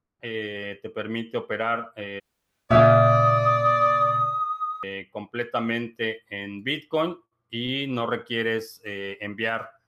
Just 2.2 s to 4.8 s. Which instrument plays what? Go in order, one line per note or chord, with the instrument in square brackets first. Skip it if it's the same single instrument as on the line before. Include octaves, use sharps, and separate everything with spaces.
[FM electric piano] A#2 C#3 [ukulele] G#4 E5 F5 [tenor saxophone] D5 [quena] D#6